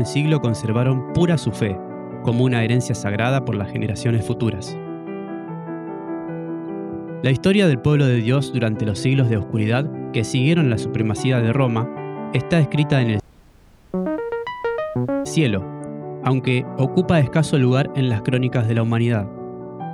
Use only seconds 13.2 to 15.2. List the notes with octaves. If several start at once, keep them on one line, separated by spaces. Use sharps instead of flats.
F#3
D#4
A#4
A#4
B5
A#4
D#5
B2
C#4